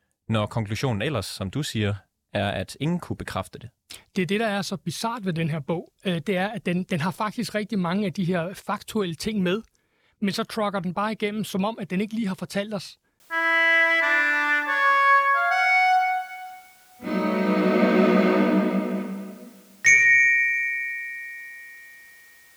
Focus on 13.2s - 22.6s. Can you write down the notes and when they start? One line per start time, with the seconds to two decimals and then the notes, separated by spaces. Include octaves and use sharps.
13.32 E4
14.02 D4
14.68 C#5
15.35 F5
15.51 F#5
17.03 F#3 G3 A3 B3 D#4
19.85 A#6 C#7 D7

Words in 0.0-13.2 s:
når konklusionen ellers, som du siger, er, at ingen kunne bekræfte det? Det er det, der er så bizart ved den her bog. Øh, det er, at den, den har faktisk rigtig mange af de her faktuelle ting med, men så trucker den bare igennem, som om, at den ikke lige har fortalt os,